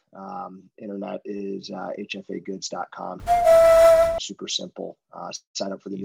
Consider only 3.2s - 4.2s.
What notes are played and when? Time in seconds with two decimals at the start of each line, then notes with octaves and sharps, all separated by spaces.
3.28 F5
3.44 E5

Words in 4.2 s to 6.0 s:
Super simple. Uh, sign up for the Easy.